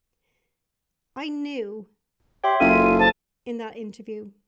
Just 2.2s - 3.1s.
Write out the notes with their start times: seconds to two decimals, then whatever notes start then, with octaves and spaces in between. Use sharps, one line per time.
2.44 G4 C#5 E5 C6
2.60 F#1 F4 A4 D#7
2.99 F3 A5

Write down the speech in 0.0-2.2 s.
I knew